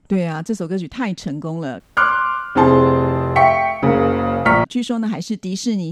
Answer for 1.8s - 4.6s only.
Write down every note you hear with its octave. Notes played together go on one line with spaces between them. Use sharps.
C6 D6 F6 F#6
F1 C4 E4 G#4 A5 C6
E5 F5 G5 C#6 B6 C#7
F#1 C#3 A#3
A#1 A#5 C#6 F6 B6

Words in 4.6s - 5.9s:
据说呢，还是迪士尼。